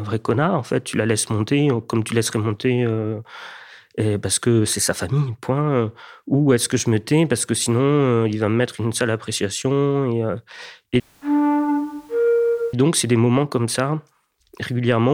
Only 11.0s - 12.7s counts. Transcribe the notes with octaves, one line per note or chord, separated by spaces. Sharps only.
D4
A#4